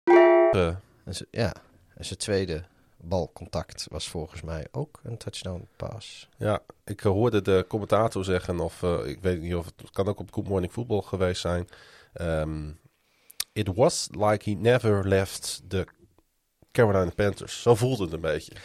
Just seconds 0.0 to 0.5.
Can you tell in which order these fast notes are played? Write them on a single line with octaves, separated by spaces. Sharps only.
F4 G5 G#4 E5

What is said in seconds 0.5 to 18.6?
eh. En ja, en zijn tweede balcontact was volgens mij ook een touchdown pass. ja, ik eh, hoorde de commentator zeggen, of ik weet niet of het, het kan ook op Good Morning Football geweest zijn. Ehm, It was like he never left the Carolina Panthers. Zo voelde het een beetje.